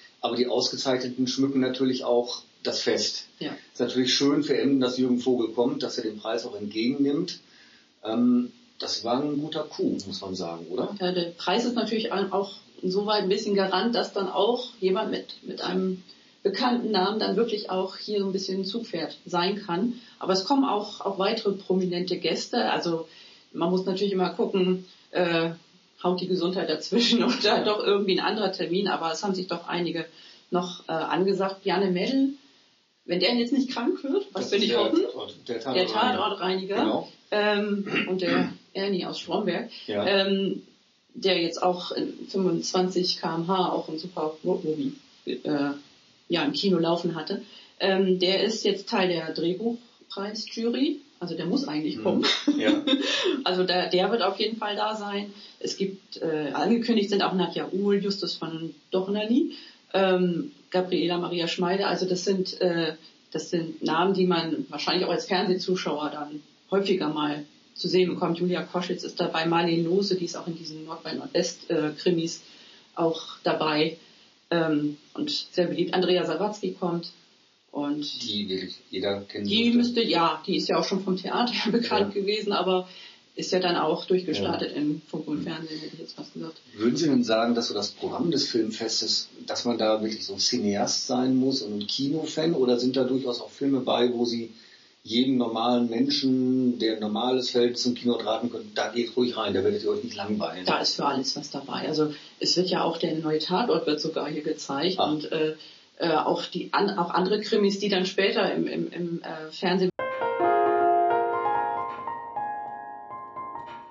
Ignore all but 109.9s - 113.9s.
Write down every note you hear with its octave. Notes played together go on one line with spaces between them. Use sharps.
C5
A#4
F4
G#4
F4
F4
A#4
C6
G#5
A#5
C6
C6
A#5
G#5
G#5
C6
C6
A#5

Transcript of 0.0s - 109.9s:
aber die Ausgezeichneten schmücken natürlich auch das Fest. Ja. Ist natürlich schön für Emden, dass Jürgen Vogel kommt, dass er den Preis auch entgegennimmt. Ähm, das war ein guter Coup, muss man sagen, oder? Ja, der Preis ist natürlich auch insoweit ein bisschen Garant, dass dann auch jemand mit, mit einem bekannten Namen dann wirklich auch hier so ein bisschen Zugpferd sein kann. Aber es kommen auch, auch weitere prominente Gäste. Also man muss natürlich immer gucken, äh, haut die Gesundheit dazwischen oder doch irgendwie ein anderer Termin. Aber es haben sich doch einige noch äh, angesagt. Bjarne Mädel, wenn der jetzt nicht krank wird, was will ich der hoffen, Tatort- der der Tatortreiniger. Genau. ähm, und der Ernie aus Stromberg, Ja. ähm, der jetzt auch in 25 kmh auch ein super Roadmovie äh, ja, im Kino laufen hatte, ähm, der ist jetzt Teil der Drehbuchpreisjury, also der muss eigentlich kommen. Ja. Also der, der wird auf jeden Fall da sein. Es gibt äh, angekündigt sind auch Nadja Uhl, Justus von Dornali, ähm, Gabriela Maria Schmeide. Also das sind äh, das sind Namen, die man wahrscheinlich auch als Fernsehzuschauer dann häufiger mal zu sehen bekommt. Julia Koschitz ist dabei, Marlene Lose, die ist auch in diesen Nord bei Nordwest äh, auch dabei ähm, und sehr beliebt. Andrea Sawatzki kommt und Die wirklich jeder kennt. die müsste, ja, die ist ja auch schon vom Theater bekannt Ja. gewesen, aber ist ja dann auch durchgestartet im Funk und Fernsehen, hätte ich jetzt fast gesagt. Würden Sie denn sagen, dass so das Programm des Filmfestes, dass man da wirklich so Cineast sein muss und ein Kinofan oder sind da durchaus auch Filme bei, wo Sie jedem normalen Menschen, der ein normales Feld zum Kino raten können, da geht ruhig rein, da werdet ihr euch nicht langweilen. Da ist für alles was dabei. Also es wird ja auch der neue Tatort wird sogar hier gezeigt Ah. und äh, äh, auch die an, auch andere Krimis, die dann später im, im, im äh, Fernsehen